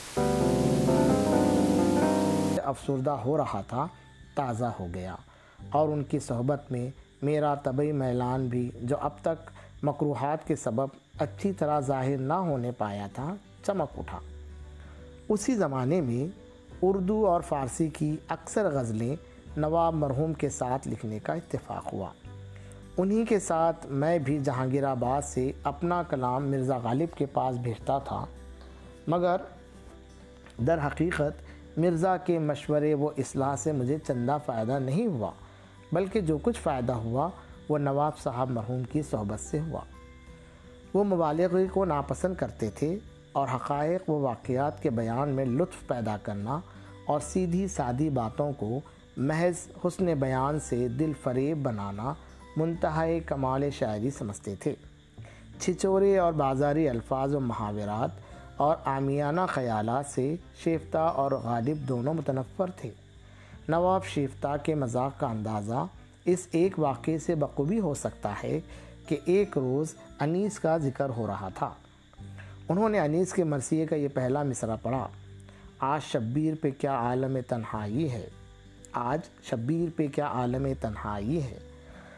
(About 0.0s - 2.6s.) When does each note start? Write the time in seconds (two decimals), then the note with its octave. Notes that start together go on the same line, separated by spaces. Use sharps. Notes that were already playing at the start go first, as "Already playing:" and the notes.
0.17 D2 G3 B3
0.40 C3 F3
0.64 D2
0.87 C3 F3
0.97 D4
1.09 G2 G#3 C4
1.26 D#4
1.32 F3 B3 D4
1.56 G2
1.79 F3
1.97 D4
2.02 G2 C4 D#4
2.25 D#3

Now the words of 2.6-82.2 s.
افسردہ ہو رہا تھا تازہ ہو گیا اور ان کی صحبت میں میرا طبعی میلان بھی جو اب تک مقروحات کے سبب اچھی طرح ظاہر نہ ہونے پایا تھا، چمک اٹھا۔ اسی زمانے میں اردو اور فارسی کی اکثر غزلیں نواب مرحوم کے ساتھ لکھنے کا اتفاق ہوا۔ انہی کے ساتھ میں بھی جہانگیر آباد سے اپنا کلام مرزا غالب کے پاس بھیجتا تھا، مگر در حقیقت مرزا کے مشورے و اصلاح سے مجھے چندہ فائدہ نہیں ہوا، بلکہ جو کچھ فائدہ ہوا وہ نواب صاحب مرحوم کی صحبت سے ہوا۔ وہ مبالغی کو ناپسند کرتے تھے اور حقائق و واقعات کے بیان میں لطف پیدا کرنا اور سیدھی سادی باتوں کو محض حسن بیان سے دل فریب بنانا منتہائی کمال شاعری سمجھتے تھے۔ چھچورے اور بازاری الفاظ و محاورات اور آمیانہ خیالات سے شیفتہ اور غالب دونوں متنفر تھے۔ نواب شیفتہ کے مذاق کا اندازہ اس ایک واقعے سے بقوبی ہو سکتا ہے کہ ایک روز انیس کا ذکر ہو رہا تھا۔ انہوں نے انیس کے مرثیے کا یہ پہلا مصرع پڑھا۔ آج شبیر پہ کیا عالم تنہائی ہے؟ آج شبیر پہ کیا عالم تنہائی ہے؟